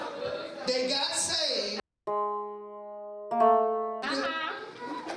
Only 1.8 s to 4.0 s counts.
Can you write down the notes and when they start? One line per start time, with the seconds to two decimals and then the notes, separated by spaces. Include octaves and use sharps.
2.07 G#3
3.31 A#3
3.40 A3